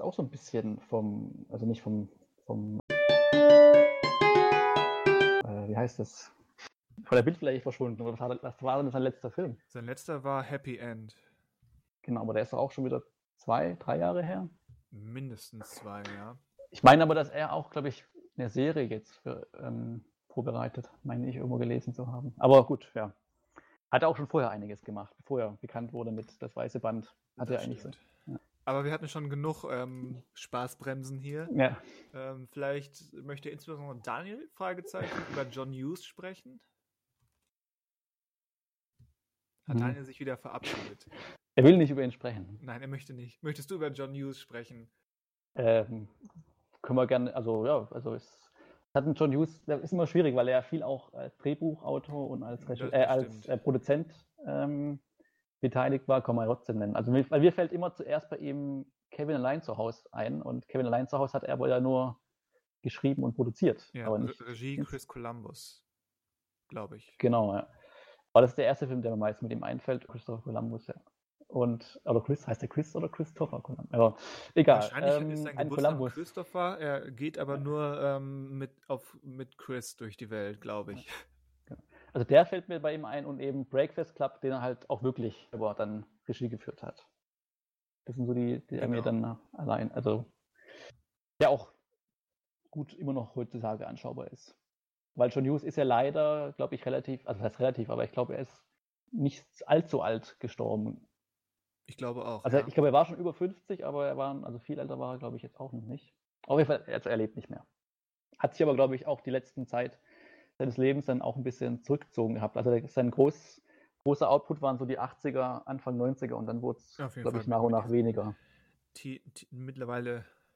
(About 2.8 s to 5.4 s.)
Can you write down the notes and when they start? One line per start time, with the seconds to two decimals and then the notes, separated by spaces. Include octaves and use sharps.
2.90 D5
3.09 A5
3.33 D4
3.50 B5
3.74 C#5
4.03 C6
4.21 G#4
4.35 F#4
4.52 B4
4.76 E5
5.06 G4
5.20 G5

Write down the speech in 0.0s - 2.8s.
auch so ein bisschen vom, also nicht vom, vom,